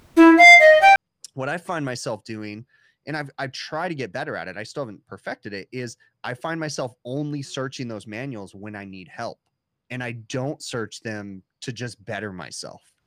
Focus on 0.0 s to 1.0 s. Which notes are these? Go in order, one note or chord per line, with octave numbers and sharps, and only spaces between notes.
E4
F5
D#5
G5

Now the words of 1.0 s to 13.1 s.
what I find myself doing, and I've I've tried to get better at it, I still haven't perfected it, is I find myself only searching those manuals when I need help. And I don't search them to just better myself.